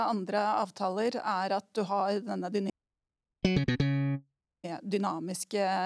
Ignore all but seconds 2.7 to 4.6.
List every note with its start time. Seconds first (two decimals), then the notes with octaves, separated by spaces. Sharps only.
3.45 F#3
3.56 C#3
3.68 B2
3.80 C#3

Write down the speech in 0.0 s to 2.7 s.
andre avtaler, er at du har denne